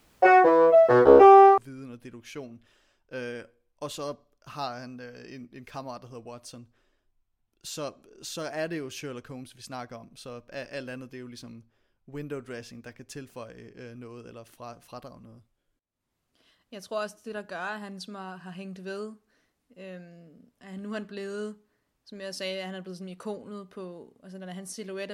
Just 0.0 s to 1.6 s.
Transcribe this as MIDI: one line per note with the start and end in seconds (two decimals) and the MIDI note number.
0.23 0.39 66
0.44 0.67 52
0.72 0.84 76
0.89 1.00 47
1.05 1.19 37
1.20 1.54 67